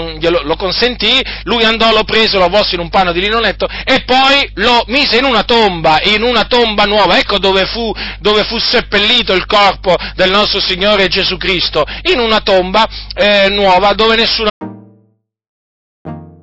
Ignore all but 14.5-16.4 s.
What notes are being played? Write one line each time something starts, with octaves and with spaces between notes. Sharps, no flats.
A2 G3 A#3 D#4
F2 D#3 A#3